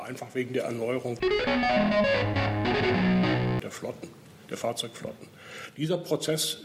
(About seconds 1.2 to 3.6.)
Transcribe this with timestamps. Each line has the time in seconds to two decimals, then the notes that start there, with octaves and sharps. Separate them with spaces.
1.22 F#4
1.31 G#4
1.39 B4
1.47 B3 C#5
1.63 F#5
1.69 D#5
1.76 G#3
1.91 D#5
2.04 G#2 C#5
2.13 B4
2.36 G#2 C#4
2.65 B3 F#4
2.74 G#4
2.83 F#4
2.94 F#3
3.23 B2 D#4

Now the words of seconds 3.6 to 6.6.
der Flotten, der Fahrzeugflotten. Dieser Prozess